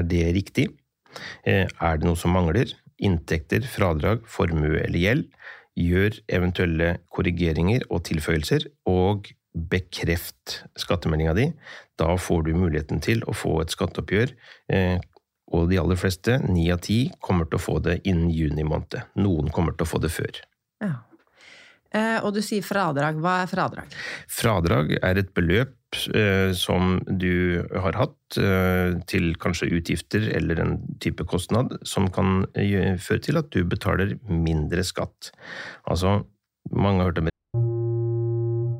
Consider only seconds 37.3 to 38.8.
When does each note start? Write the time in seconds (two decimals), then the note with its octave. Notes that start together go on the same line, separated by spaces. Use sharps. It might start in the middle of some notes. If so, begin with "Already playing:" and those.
37.54 A#2